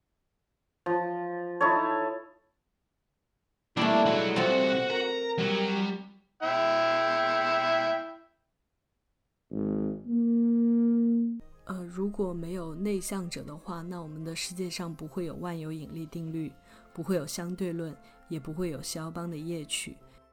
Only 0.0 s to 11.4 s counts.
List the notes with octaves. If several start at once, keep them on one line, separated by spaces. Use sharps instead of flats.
F3
D#4 E4 A4 C#5
C2 G3 A3 A#3 D4 E4
F#3 G#3 D4 F#4
C2 C4 F4 F#4 F#5
A#4 A#5
F#3 G3
E4 G5 E6
G#1
A#3